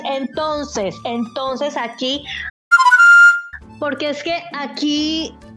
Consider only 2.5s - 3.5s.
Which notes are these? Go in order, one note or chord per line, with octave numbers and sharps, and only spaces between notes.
F6
C6
B5
F#6
F6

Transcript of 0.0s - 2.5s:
Entonces, entonces aquí,